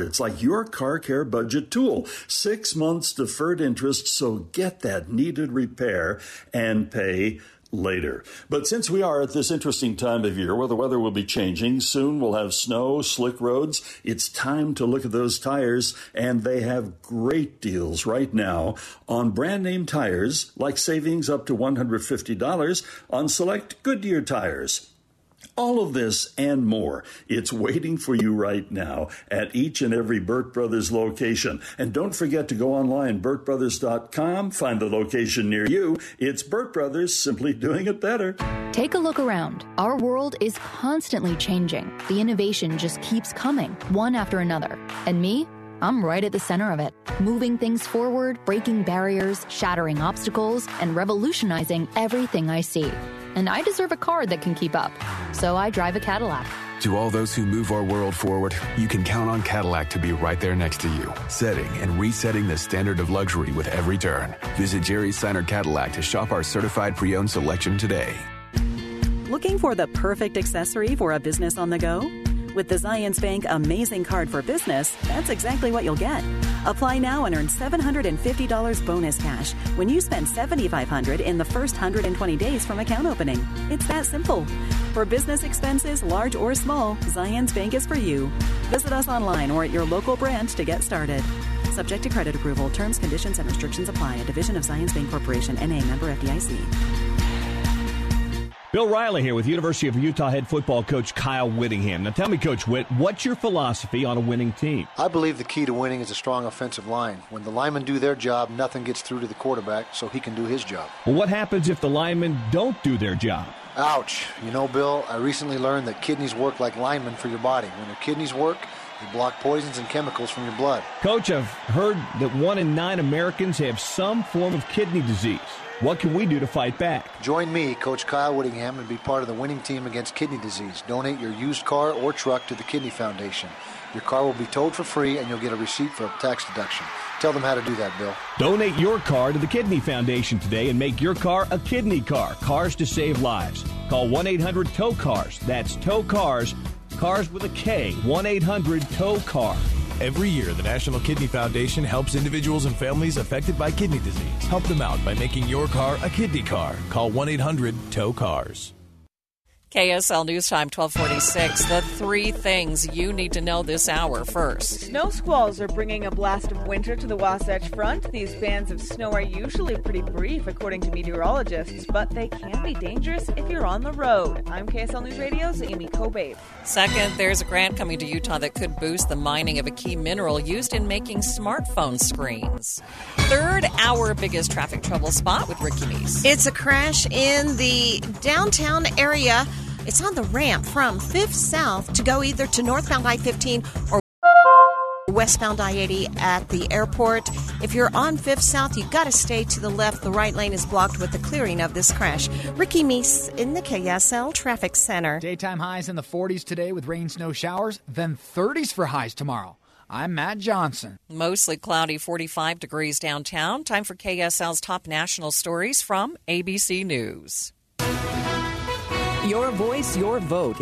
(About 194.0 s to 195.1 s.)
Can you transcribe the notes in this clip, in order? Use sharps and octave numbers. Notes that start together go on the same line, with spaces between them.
F5
F5
C5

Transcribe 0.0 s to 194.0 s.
It's like your car care budget tool. Six months deferred interest, so get that needed repair and pay later. But since we are at this interesting time of year where the weather will be changing, soon we'll have snow, slick roads. It's time to look at those tires, and they have great deals right now on brand name tires, like savings up to $150 on select Goodyear tires. All of this and more, it's waiting for you right now at each and every Burt Brothers location. And don't forget to go online, burtbrothers.com, find the location near you. It's Burt Brothers, simply doing it better. Take a look around. Our world is constantly changing. The innovation just keeps coming, one after another. And me? I'm right at the center of it, moving things forward, breaking barriers, shattering obstacles, and revolutionizing everything I see and I deserve a car that can keep up. So I drive a Cadillac. To all those who move our world forward, you can count on Cadillac to be right there next to you, setting and resetting the standard of luxury with every turn. Visit Jerry Seiner Cadillac to shop our certified pre owned selection today. Looking for the perfect accessory for a business on the go? With the Zions Bank Amazing Card for Business, that's exactly what you'll get. Apply now and earn $750 bonus cash when you spend $7,500 in the first 120 days from account opening. It's that simple. For business expenses, large or small, Zions Bank is for you. Visit us online or at your local branch to get started. Subject to credit approval, terms, conditions, and restrictions apply. A division of Zions Bank Corporation, NA member FDIC. Bill Riley here with University of Utah head football coach Kyle Whittingham. Now tell me, Coach Witt, what's your philosophy on a winning team? I believe the key to winning is a strong offensive line. When the linemen do their job, nothing gets through to the quarterback, so he can do his job. Well, what happens if the linemen don't do their job? Ouch. You know, Bill, I recently learned that kidneys work like linemen for your body. When your kidneys work, they block poisons and chemicals from your blood. Coach, I've heard that one in nine Americans have some form of kidney disease. What can we do to fight back? Join me, Coach Kyle Whittingham, and be part of the winning team against kidney disease. Donate your used car or truck to the Kidney Foundation. Your car will be towed for free, and you'll get a receipt for a tax deduction. Tell them how to do that, Bill. Donate your car to the Kidney Foundation today and make your car a kidney car. Cars to save lives. Call 1 800 Tow Cars. That's Tow Cars. Cars with a K. 1 800 Tow Car. Every year, the National Kidney Foundation helps individuals and families affected by kidney disease. Help them out by making your car a kidney car. Call 1 800 Tow Cars. KSL News Time 1246. The three things you need to know this hour first. Snow squalls are bringing a blast of winter to the Wasatch Front. These bands of snow are usually pretty brief, according to meteorologists, but they can be dangerous if you're on the road. I'm KSL News Radio's Amy Kobe. Second, there's a grant coming to Utah that could boost the mining of a key mineral used in making smartphone screens. Third, our biggest traffic trouble spot with Ricky Meese. It's a crash in the downtown area. It's on the ramp from 5th South to go either to northbound I 15 or